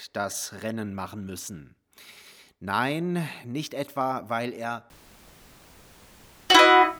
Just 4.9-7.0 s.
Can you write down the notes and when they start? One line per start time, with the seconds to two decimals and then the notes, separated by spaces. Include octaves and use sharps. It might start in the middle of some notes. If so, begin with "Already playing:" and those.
6.50 F#4
6.54 E4
6.59 D#5